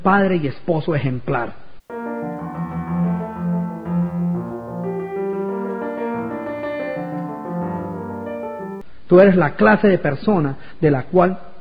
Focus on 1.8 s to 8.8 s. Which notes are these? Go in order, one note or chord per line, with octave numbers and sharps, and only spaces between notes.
A#3
D4
D3
E2
E2
E2
F2
A3
A3
F2
A3
E3
F2
F2
F3
A#2
A#2
F3
G4
G4
G3
G3
A#3
A#3
D4
A#3
A2
D4
D4
D4
C4
D3
D3
A3
F3
G2
G2
A#3
D4
D5
A4
G3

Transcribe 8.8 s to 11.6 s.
Tú eres la clase de persona de la cual